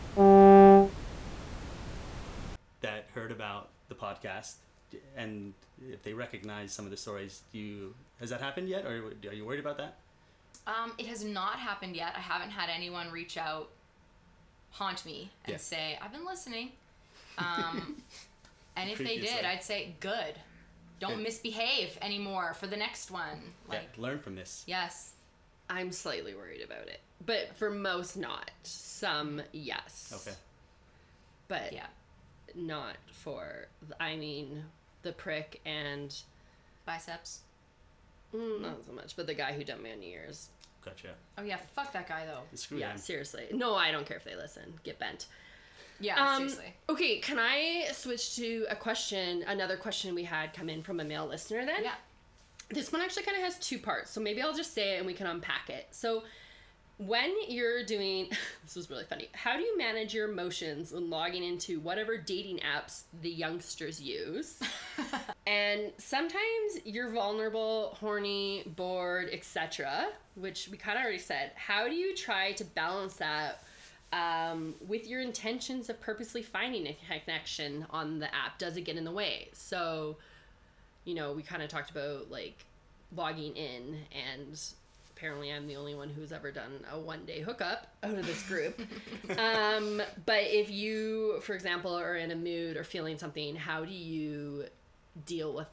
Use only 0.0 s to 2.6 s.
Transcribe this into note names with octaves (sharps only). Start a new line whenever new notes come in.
G3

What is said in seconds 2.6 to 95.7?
that heard about the podcast. And if they recognize some of the stories, do you has that happened yet, or are you worried about that? Um, it has not happened yet. I haven't had anyone reach out, haunt me, and Yeah. say, I've been listening. Um, and if they did, Previously. I'd say, good. Don't Yeah. misbehave anymore for the next one. Like, yeah, learn from this. yes. I'm slightly worried about it. But for most, not. Some, yes. Okay. But Yeah. not for, I mean, the prick and Biceps. mm, not so much, but the guy who dumped me on New Year's. Gotcha. Oh, yeah. Fuck that guy, though. Screw yeah, them. seriously. No, I don't care if they listen. Get bent. Yeah, Um, seriously. Okay, can I switch to a question, another question we had come in from a male listener then? Yeah. This one actually kind of has two parts, so maybe I'll just say it and we can unpack it. So, when you're doing, this was really funny. How do you manage your emotions when logging into whatever dating apps the youngsters use? and sometimes you're vulnerable, horny, bored, etc., which we kind of already said. How do you try to balance that um, with your intentions of purposely finding a connection on the app? Does it get in the way? So, you know, we kind of talked about like logging in and apparently I'm the only one who's ever done a one day hookup out of this group. um, but if you, for example, are in a mood or feeling something, how do you deal with